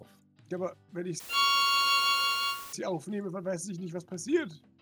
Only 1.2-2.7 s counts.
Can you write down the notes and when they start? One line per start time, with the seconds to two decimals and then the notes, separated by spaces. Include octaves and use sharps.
1.31 C#6 F6